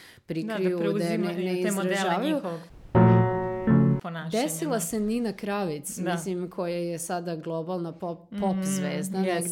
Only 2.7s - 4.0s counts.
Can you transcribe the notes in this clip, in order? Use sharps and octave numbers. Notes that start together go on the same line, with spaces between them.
A#2 F3 F#3 A3
C#3 F3 A3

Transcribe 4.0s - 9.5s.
Desila se Nina Kravic, da. mislim, koja je sada globalna pop, pop mm, zvezda, jest.